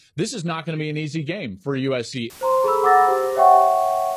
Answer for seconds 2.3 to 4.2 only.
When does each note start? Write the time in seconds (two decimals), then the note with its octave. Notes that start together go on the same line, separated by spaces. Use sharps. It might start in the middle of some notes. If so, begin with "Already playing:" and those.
2.41 C5 A#5 C6
2.64 G#4 A4 A#5 B5 E6
2.83 F#5 D6 E6 A6 A#6
3.06 G4 C5
3.36 C#5 E5 F#5 G5 C#6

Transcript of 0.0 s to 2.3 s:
This is not going to be an easy game for USC.